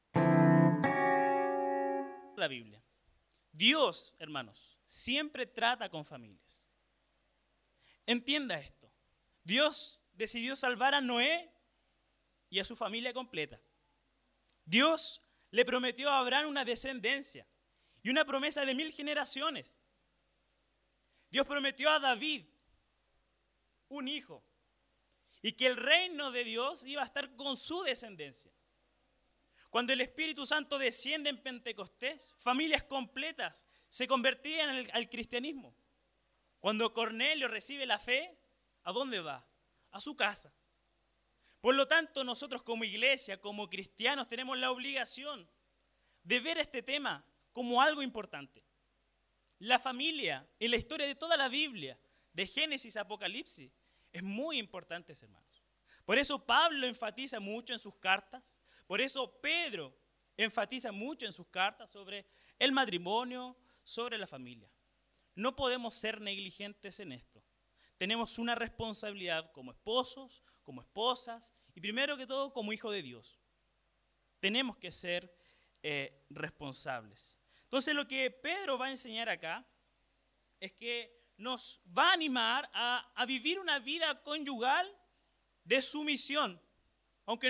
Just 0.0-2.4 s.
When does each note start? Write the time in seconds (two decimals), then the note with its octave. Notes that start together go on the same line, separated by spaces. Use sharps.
0.16 D3 E3 F3 C4 E4
0.84 C#4 F#4 G4